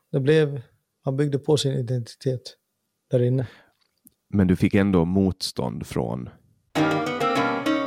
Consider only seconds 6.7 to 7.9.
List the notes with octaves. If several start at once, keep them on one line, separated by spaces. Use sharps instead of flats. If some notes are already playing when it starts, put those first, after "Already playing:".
G2 D#3 G3 A#3 C#4 D#4
A#3
B3
A#3 C4
B2 G3 A#3 C#4
C#4 D#4